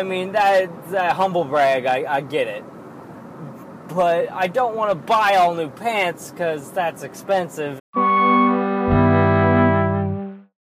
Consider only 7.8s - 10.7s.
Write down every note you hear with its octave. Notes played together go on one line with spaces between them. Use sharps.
G3 B3 C#6
G2 D#3 E4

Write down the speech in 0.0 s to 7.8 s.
mean that, that humble brag, I, I get it. but I don't want to buy all new pants because that's expensive,